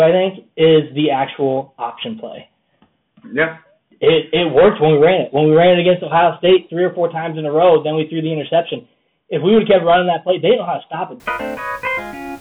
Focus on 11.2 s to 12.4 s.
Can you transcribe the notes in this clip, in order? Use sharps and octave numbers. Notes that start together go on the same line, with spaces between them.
F4 A#4 B4 D#5
A3 C4 D4 C5
B4 C#5 D#5
B4 C5 C6
G#3 F4
C#4 F4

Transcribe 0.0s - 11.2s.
I think is the actual option play. Yeah. It it worked when we ran it. When we ran it against Ohio State three or four times in a row, then we threw the interception. If we would have kept running that play, they know how to stop it.